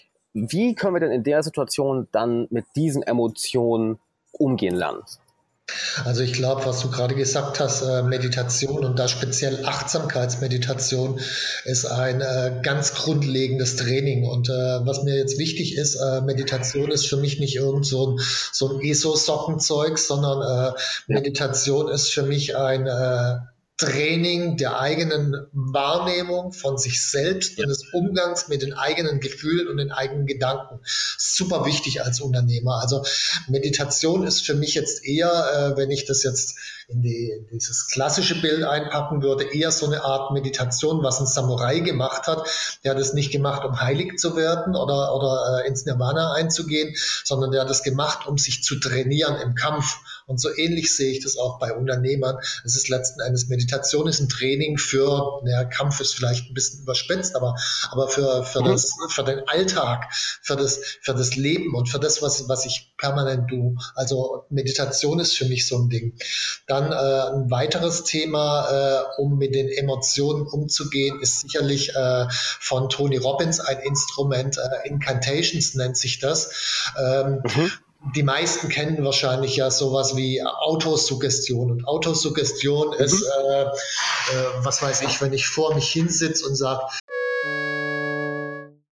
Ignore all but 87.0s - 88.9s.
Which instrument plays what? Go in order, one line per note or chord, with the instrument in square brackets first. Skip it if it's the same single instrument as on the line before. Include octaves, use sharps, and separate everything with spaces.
[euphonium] B4 [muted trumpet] C#5
[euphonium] D3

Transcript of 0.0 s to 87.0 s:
Wie können wir denn in der Situation dann mit diesen Emotionen umgehen lernen? Also ich glaube, was du gerade gesagt hast, äh, Meditation und da speziell Achtsamkeitsmeditation ist ein äh, ganz grundlegendes Training. Und äh, was mir jetzt wichtig ist, Meditation ist für mich nicht irgend so ein, so ein ESO-Sockenzeug, sondern Meditation ist für mich ein Training der eigenen Wahrnehmung von sich selbst und des Umgangs mit den eigenen Gefühlen und den eigenen Gedanken. Super wichtig als Unternehmer. Also Meditation ist für mich jetzt eher, äh, wenn ich das jetzt in, die, in dieses klassische Bild einpacken würde, eher so eine Art Meditation, was ein Samurai gemacht hat. Der hat es nicht gemacht, um heilig zu werden oder, oder äh, ins Nirvana einzugehen, sondern der hat es gemacht, um sich zu trainieren im Kampf. Und so ähnlich sehe ich das auch bei Unternehmern. Es ist letzten Endes Meditation ist ein Training für, naja, Kampf ist vielleicht ein bisschen überspitzt, aber, aber für, für, mhm. das, für den Alltag, für das, für das Leben und für das, was, was ich permanent tue. Also Meditation ist für mich so ein Ding. Dann äh, ein weiteres Thema, äh, um mit den Emotionen umzugehen, ist sicherlich äh, von Tony Robbins ein Instrument, äh, Incantations nennt sich das. Ähm, mhm die meisten kennen wahrscheinlich ja sowas wie Autosuggestion. Und Autosuggestion mhm. ist, äh, äh, was weiß ich, wenn ich vor mich hinsitze und sage,